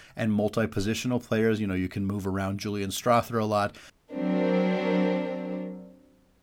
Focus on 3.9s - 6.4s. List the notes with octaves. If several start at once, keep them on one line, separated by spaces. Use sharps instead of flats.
F#3 C4 D4 A#4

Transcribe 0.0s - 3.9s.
and multi positional players. You know, you can move around Julian Strawther a lot.